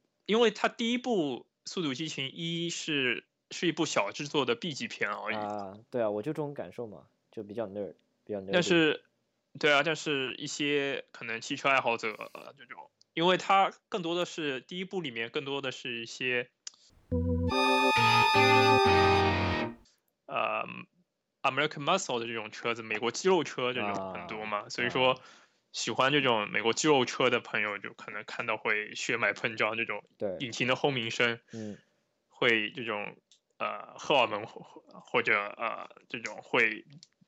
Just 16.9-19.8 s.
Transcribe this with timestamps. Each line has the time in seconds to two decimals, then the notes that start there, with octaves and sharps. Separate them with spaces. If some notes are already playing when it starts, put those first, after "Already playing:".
17.12 F2 B3
17.51 C4 G4 D5 A5 D#6
17.97 A#2 G#4 A#4
18.35 A2 C4 D4 G4
18.86 F#2 A#2 D#4